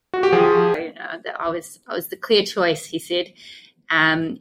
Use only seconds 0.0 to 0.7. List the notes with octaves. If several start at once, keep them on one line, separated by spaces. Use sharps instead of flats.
F#4
G4
F3 G#4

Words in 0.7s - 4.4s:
you know that I was I was the clear choice. He said, um,